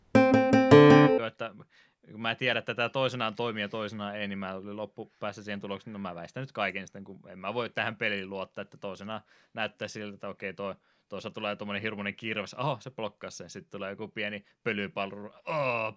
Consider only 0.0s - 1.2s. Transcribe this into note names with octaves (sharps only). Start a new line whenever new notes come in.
C4
C4
C4
D3
C4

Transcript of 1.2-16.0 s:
että kun mä tiedän, että tämä toisenaan toimii ja toisenaan ei, niin mä olin loppupäässä siihen tulokseen, no mä väistän nyt kaiken sitten, kun en mä voi tähän peliin luottaa, että toisenaan näyttää siltä, että okei toi tuossa tulee tuommoinen hirmuinen kirves, aha, se blokkaa sen, sitten tulee joku pieni pölypallo, oh,